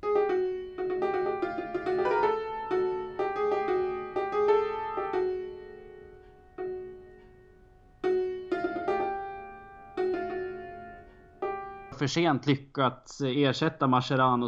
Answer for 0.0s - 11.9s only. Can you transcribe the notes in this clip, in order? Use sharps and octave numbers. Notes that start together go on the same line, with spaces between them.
G#4
G4
F#4
F#4
F#4
G4
F#4
G4
F4
F4
F4
F#4
G4
B4
A#4
A4
F#4
G4
G#4
G4
F#4
G4
G#4
A4
G4
F#4
F#4
F#4
F4
F4
F4
G4
G4
F#4
F4
F#4
G4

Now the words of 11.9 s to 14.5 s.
för sent lyckats eh, ersätta Mascherano